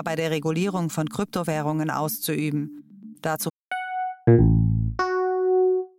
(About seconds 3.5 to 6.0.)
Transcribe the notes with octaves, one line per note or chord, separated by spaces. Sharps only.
F#5
A#2
A1
F#4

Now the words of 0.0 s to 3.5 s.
bei der Regulierung von Kryptowährungen auszuüben. Dazu